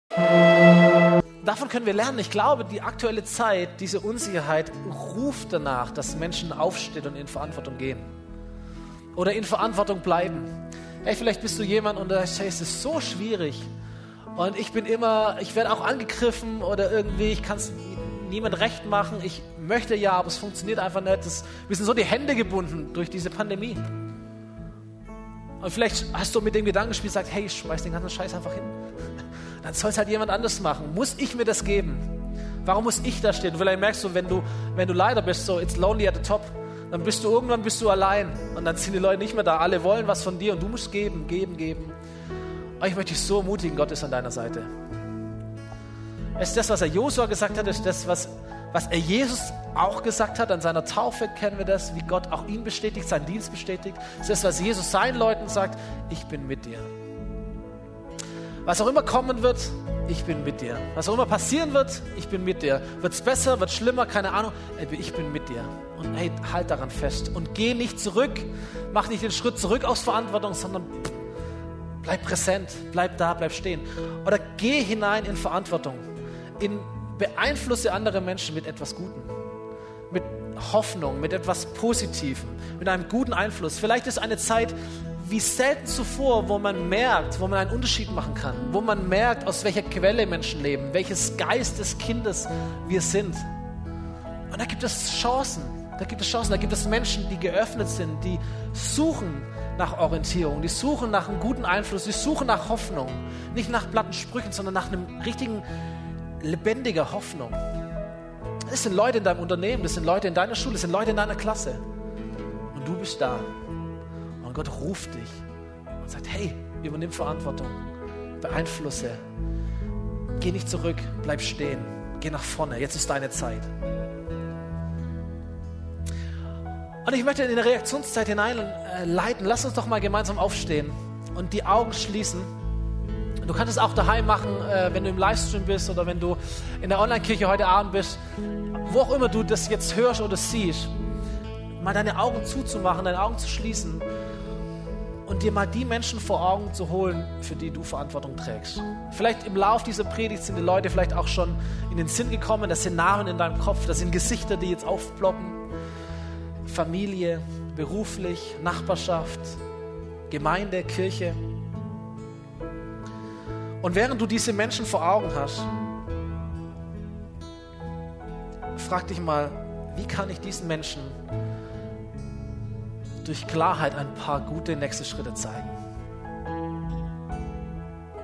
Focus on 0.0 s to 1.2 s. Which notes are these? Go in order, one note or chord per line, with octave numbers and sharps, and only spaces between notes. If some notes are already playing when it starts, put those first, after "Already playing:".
F3 E5